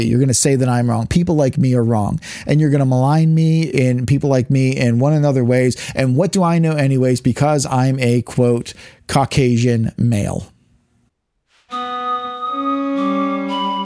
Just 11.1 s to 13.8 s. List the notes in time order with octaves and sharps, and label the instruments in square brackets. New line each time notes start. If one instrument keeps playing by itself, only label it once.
[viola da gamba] B3 [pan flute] D#6
[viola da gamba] C#4
[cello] G3 [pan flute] D6
[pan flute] B5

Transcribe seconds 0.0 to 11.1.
You're going to say that i'm wrong. People like me are wrong and you're going to malign me and people like me in one another ways and what do i know anyways? Because i'm a quote caucasian male